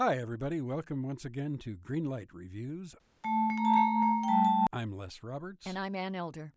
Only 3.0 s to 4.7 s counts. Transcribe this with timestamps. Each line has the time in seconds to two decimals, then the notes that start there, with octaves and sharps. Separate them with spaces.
3.24 A3 A5
3.50 A3
3.58 A#5
3.65 A5
3.74 A3 A#5
4.02 A3
4.23 G5
4.28 G3 A5
4.45 A5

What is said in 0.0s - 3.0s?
Hi, everybody. Welcome once again to Greenlight Reviews.